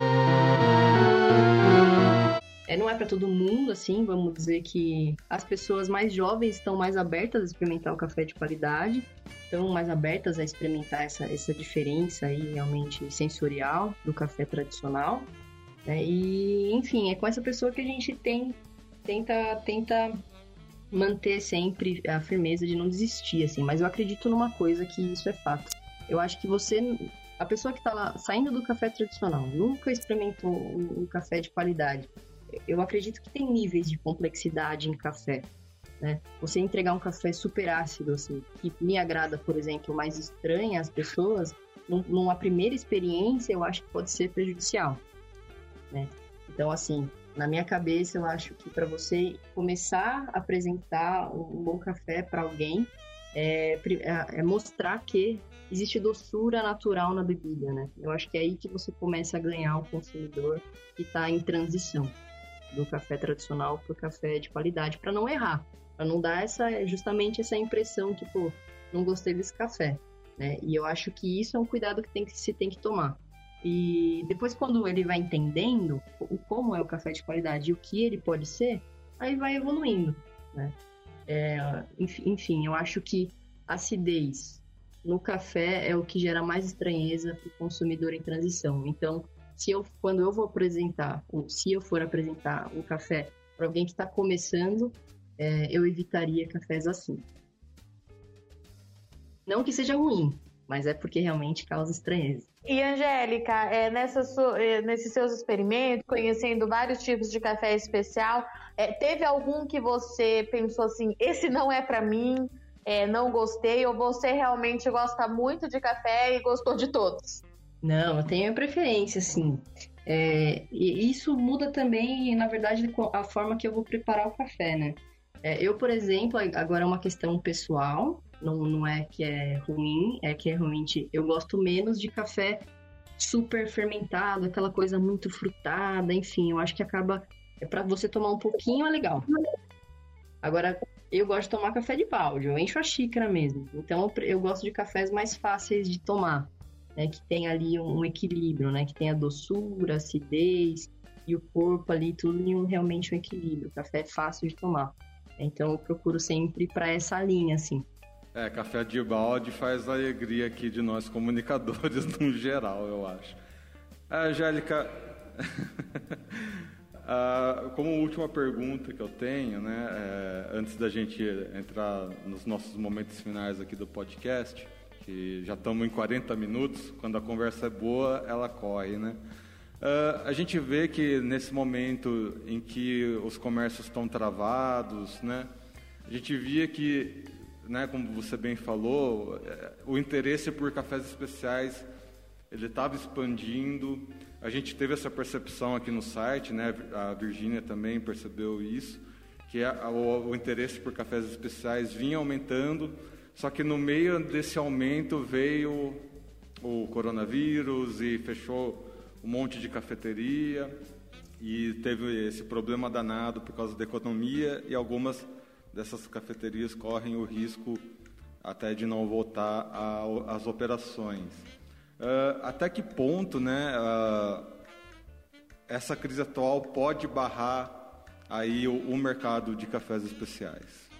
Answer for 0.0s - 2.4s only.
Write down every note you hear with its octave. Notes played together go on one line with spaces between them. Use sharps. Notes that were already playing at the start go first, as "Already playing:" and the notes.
Already playing: C3 A#4
E3
A#2 A#4
A3 F#4
A#2 F4
F#3 G4
F#4
F4
A#2 E4